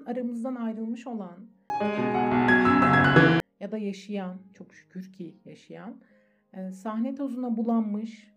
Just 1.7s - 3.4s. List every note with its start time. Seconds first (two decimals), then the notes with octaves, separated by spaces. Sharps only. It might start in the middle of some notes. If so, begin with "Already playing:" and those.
Already playing: G#5
1.80 G#3
1.97 B2
2.14 B1 F#5
2.31 B1
2.48 F#3 G#6
2.65 F#2 E6
2.82 F#1 E6
2.93 G#6
2.99 F#1
3.04 F#6
3.16 E3 G#6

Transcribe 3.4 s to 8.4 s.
ya da yaşayan, çok şükür ki yaşayan sahne tozuna bulanmış